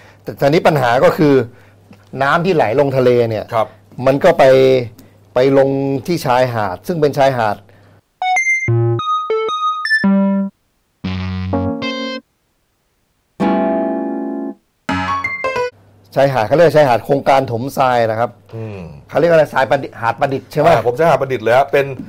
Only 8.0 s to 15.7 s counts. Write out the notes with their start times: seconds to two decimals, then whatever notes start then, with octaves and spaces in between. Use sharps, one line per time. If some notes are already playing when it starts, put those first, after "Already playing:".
8.22 F#5
8.36 C7
8.68 A#2
8.99 D#6
9.30 A4
9.49 D#6
9.85 A6
10.04 G3
11.05 F#2
11.53 A#3 C#4
11.82 C5
13.40 G3 A3 B3 C#4 E4 F4
14.89 F#2
15.08 C#6
15.24 C7
15.44 C5
15.56 B4